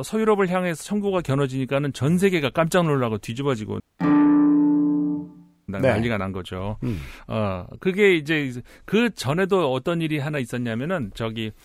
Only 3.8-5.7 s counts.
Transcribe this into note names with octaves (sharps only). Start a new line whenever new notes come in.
F2 D3